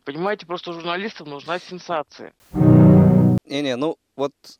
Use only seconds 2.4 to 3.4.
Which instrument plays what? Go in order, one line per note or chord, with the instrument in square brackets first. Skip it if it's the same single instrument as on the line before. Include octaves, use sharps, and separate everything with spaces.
[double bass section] G2 B2 D#3 F#3 G3